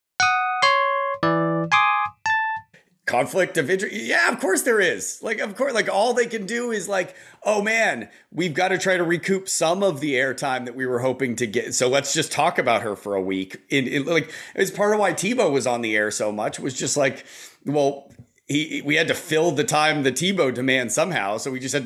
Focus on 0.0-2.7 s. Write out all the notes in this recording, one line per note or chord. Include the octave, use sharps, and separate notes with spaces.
F#5 D#6
C#5 C6
E3 D5
G#5 C6 D6 D#6
A5 A6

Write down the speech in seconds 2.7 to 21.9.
conflict of interest? Yeah of course there is. Like of course like all they can do is like oh man we've got to try to recoup some of the airtime that we were hoping to get. So let's just talk about her for a week. In, in like it's part of why tebow was on the air so much was just like well he, we had to fill the time the Tebow demand somehow, so we just had